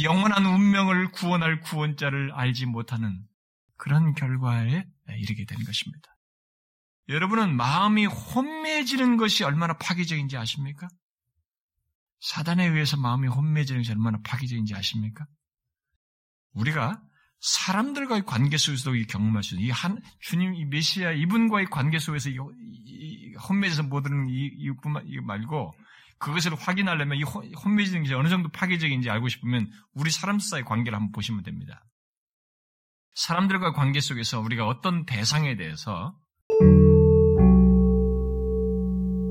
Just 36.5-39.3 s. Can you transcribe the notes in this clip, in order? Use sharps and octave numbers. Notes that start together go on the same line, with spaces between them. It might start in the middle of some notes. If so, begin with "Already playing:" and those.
Already playing: A4
E2 D3 F#3
C2 C3 F#3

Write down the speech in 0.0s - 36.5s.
영원한 운명을 구원할 구원자를 알지 못하는 그런 결과에 이르게 된 것입니다. 여러분은 마음이 혼매해지는 것이 얼마나 파괴적인지 아십니까? 사단에 의해서 마음이 혼매해지는 것이 얼마나 파괴적인지 아십니까? 우리가 사람들과의 관계 속에서도 이 경험할 수 있는, 이 한, 주님, 이 메시아, 이분과의 관계 속에서 이, 이, 험매져서 못하는 이, 이뿐만, 이 말고, 그것을 확인하려면 이 험매지는 게 어느 정도 파괴적인지 알고 싶으면, 우리 사람 사이의 관계를 한번 보시면 됩니다. 사람들과 관계 속에서 우리가 어떤 대상에 대해서